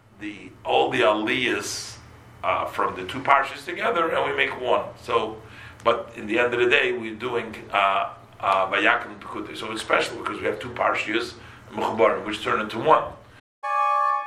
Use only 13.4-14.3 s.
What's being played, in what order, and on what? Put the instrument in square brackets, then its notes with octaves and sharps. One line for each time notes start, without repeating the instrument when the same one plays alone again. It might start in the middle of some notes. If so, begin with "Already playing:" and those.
[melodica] D5 G#5 C#6